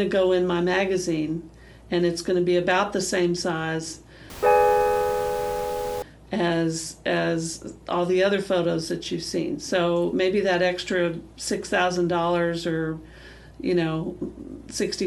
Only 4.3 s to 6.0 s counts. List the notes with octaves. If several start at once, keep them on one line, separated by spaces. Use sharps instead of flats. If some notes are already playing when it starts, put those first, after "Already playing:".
G#4 B4 D5 G#5